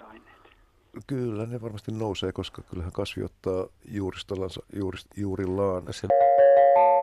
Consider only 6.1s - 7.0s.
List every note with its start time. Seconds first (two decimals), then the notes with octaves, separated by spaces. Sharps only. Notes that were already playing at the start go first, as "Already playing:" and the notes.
Already playing: A#4 C#5 F5
6.20 F5
6.38 C#5
6.57 F5
6.76 A5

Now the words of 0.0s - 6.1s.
aineet. Kyllä, ne varmasti nousee, koska kyllähän kasvi ottaa juuristollansa, juurist, juurillaan. Se